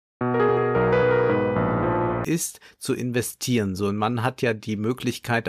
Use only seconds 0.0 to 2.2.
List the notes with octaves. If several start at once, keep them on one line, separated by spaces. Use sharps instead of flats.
B2
A#4
G#4
B2
G#4
B1 A#4
B4
B1
A#4
G#2 B4
A#1
F3